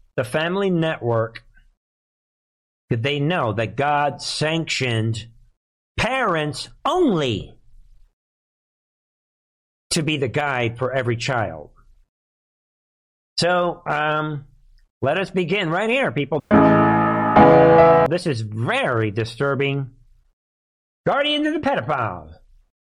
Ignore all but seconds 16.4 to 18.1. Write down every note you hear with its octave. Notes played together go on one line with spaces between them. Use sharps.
A1 A2 G#3
E2 C#3 G#3 B3
E5